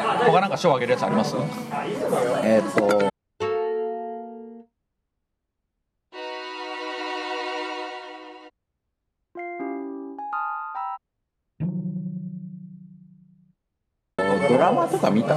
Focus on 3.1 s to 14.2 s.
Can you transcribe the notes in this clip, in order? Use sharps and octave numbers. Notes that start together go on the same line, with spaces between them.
A#3 F#4 A4
D#4 F#4 B4 B5 F6
F4 F5 C7
C#4 E4 G4
G#5
A5 C6 D#6 F6
G5 A#5 B5 E6
C3 D#3 F3 F#3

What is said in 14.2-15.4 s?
ドラマとか見た？